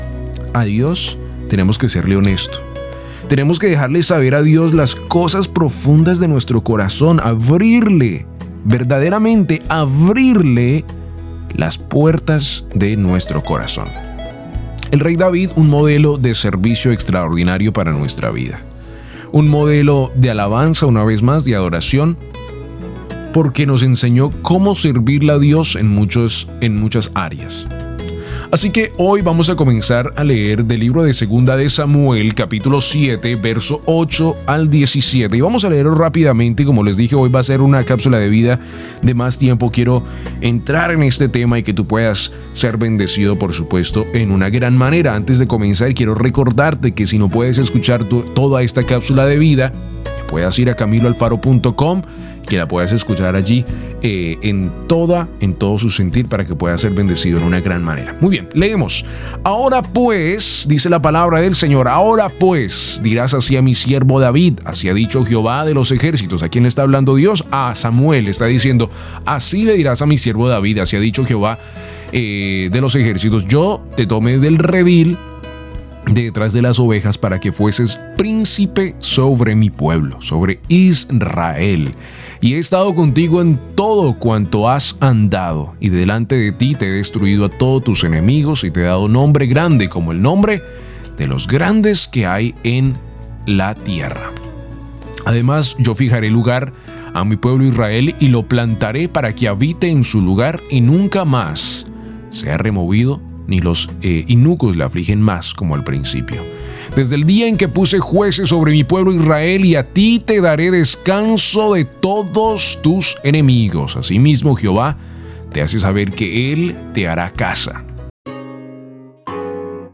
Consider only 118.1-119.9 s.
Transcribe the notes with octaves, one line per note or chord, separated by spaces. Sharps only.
C3 D#4 G#4 C#5
F#2 E3 F3 B3 G#4 C6 C#6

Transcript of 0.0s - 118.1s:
a Dios tenemos que serle honesto. Tenemos que dejarle saber a Dios las cosas profundas de nuestro corazón, abrirle, verdaderamente abrirle las puertas de nuestro corazón. El rey David, un modelo de servicio extraordinario para nuestra vida. Un modelo de alabanza, una vez más, de adoración, porque nos enseñó cómo servirle a Dios en, muchos, en muchas áreas. Así que hoy vamos a comenzar a leer del libro de Segunda de Samuel, capítulo 7, verso 8 al 17. Y vamos a leerlo rápidamente, como les dije, hoy va a ser una cápsula de vida de más tiempo. Quiero entrar en este tema y que tú puedas ser bendecido, por supuesto, en una gran manera. Antes de comenzar, quiero recordarte que si no puedes escuchar toda esta cápsula de vida, puedas ir a camiloalfaro.com que la puedas escuchar allí eh, en toda, en todo su sentir para que pueda ser bendecido en una gran manera. Muy bien, leemos. Ahora pues, dice la palabra del Señor, ahora pues dirás así a mi siervo David, así ha dicho Jehová de los ejércitos. ¿A quién le está hablando Dios? A Samuel está diciendo, así le dirás a mi siervo David, así ha dicho Jehová eh, de los ejércitos, yo te tomé del redil detrás de las ovejas para que fueses príncipe sobre mi pueblo, sobre Israel y he estado contigo en todo cuanto has andado, y delante de ti te he destruido a todos tus enemigos y te he dado nombre grande como el nombre de los grandes que hay en la tierra. Además, yo fijaré lugar a mi pueblo Israel y lo plantaré para que habite en su lugar y nunca más sea removido, ni los eh, inucos le afligen más como al principio desde el día en que puse jueces sobre mi pueblo Israel, y a ti te daré descanso de todos tus enemigos. Asimismo, Jehová te hace saber que Él te hará casa.